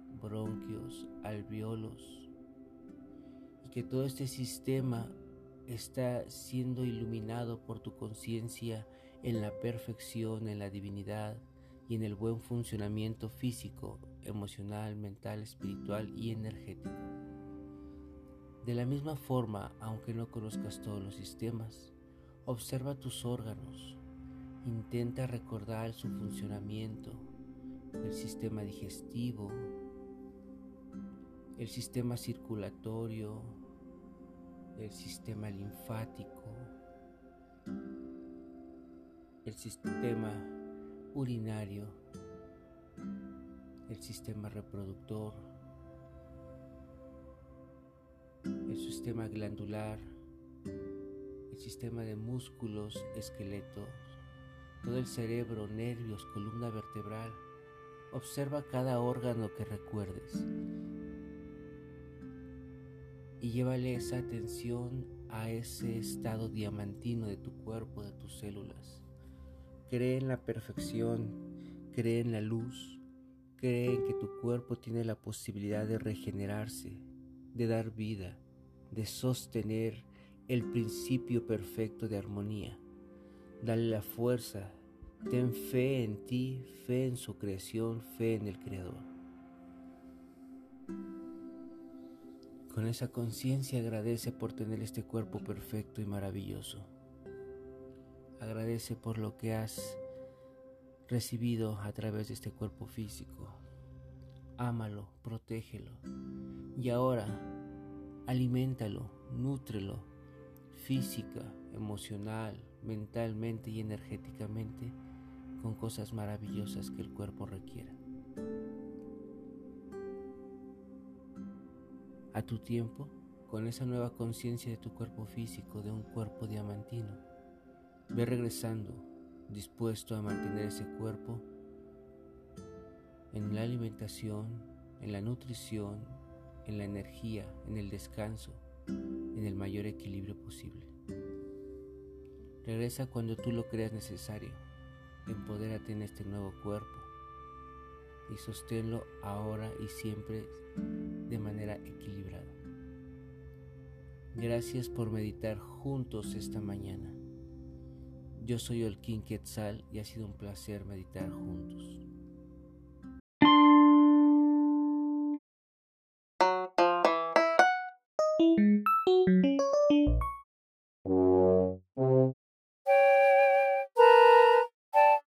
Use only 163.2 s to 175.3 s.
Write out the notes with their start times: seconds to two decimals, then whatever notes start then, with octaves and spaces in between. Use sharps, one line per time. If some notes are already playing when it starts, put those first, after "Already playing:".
163.42 D4 C6
166.41 F#3
166.78 F3
167.05 E3
167.36 E4
167.59 F#5
168.19 D#5
168.40 E4
168.58 G#3
168.86 E6
169.07 F#4
169.27 F#3
169.44 C#4
169.59 C#5
169.73 D5
169.90 D4
170.07 A#1
170.21 C#6
171.07 F#2
171.98 C3
172.86 C#5 G5
173.97 A#4 B4 A5 A#5
174.94 D5 G5 A5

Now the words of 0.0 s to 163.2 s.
bronquios, alveolos, y que todo este sistema está siendo iluminado por tu conciencia en la perfección, en la divinidad y en el buen funcionamiento físico, emocional, mental, espiritual y energético. De la misma forma, aunque no conozcas todos los sistemas, observa tus órganos, intenta recordar su funcionamiento, el sistema digestivo, el sistema circulatorio, el sistema linfático, el sistema urinario, el sistema reproductor, sistema glandular, el sistema de músculos, esqueletos, todo el cerebro, nervios, columna vertebral. Observa cada órgano que recuerdes y llévale esa atención a ese estado diamantino de tu cuerpo, de tus células. Cree en la perfección, cree en la luz, cree en que tu cuerpo tiene la posibilidad de regenerarse, de dar vida, de sostener el principio perfecto de armonía. Dale la fuerza, ten fe en ti, fe en su creación, fe en el Creador. Con esa conciencia agradece por tener este cuerpo perfecto y maravilloso. Agradece por lo que has recibido a través de este cuerpo físico. Ámalo, protégelo. Y ahora, aliméntalo, nútrelo, física, emocional, mentalmente y energéticamente con cosas maravillosas que el cuerpo requiera. A tu tiempo, con esa nueva conciencia de tu cuerpo físico, de un cuerpo diamantino, ve regresando, dispuesto a mantener ese cuerpo en la alimentación, en la nutrición, en la energía, en el descanso, en el mayor equilibrio posible. Regresa cuando tú lo creas necesario. Empodérate en este nuevo cuerpo y sosténlo ahora y siempre de manera equilibrada. Gracias por meditar juntos esta mañana. Yo soy King Quetzal y ha sido un placer meditar juntos.